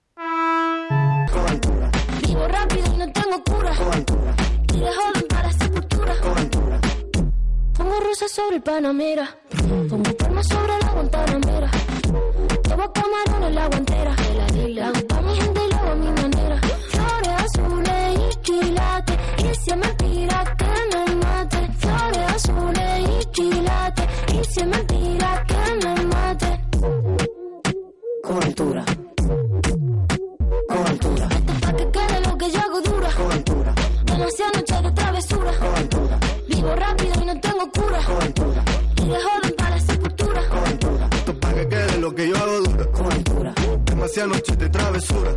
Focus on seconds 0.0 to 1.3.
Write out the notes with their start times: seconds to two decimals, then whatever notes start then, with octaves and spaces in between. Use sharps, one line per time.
0.19 E4
0.90 C#3 A5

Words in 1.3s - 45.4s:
Con altura. Vivo rápido y no tengo cura. Con altura. Y de joven para la sepultura. Con altura. Pongo rosas sobre el Panamera. Pongo palmas sobre la Guantanamera. Llevo camarones la guantera. La hago pa' mi gente y lo hago a mi manera. Flores azules y quilates. Y si es mentira que me Y si es mentira que me mate. Con altura. Con altura. Esto es pa' que quede lo que yo hago dura. Con altura. Demasiadas noches de travesura. Con altura. Vivo rápido y no tengo cura. Con altura. Y de joven para la sepultura. Con altura. Esto es pa' que quede lo que yo hago dura. Con altura. Demasiadas noches de travesura.